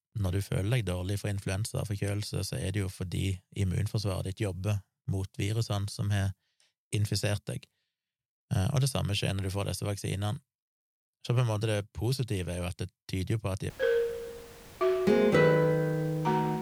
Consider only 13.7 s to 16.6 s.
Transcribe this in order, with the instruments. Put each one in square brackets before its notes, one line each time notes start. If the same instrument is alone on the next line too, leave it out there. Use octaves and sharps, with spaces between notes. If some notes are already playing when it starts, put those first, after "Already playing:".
[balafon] A#4 C5
F#4 E5
[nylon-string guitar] G#3 A#3 C4
[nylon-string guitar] D#3 A4 B4 [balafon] F#3 G4
[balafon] A3 F#4 A#5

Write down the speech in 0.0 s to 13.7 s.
når du føler deg dårlig for influensa og forkjølelse, så er det jo fordi immunforsvaret ditt jobber mot virusene som har infisert deg. Eh, og det samme skjer når du får disse vaksinene. Så på en måte det positive er jo at det tyder jo på at de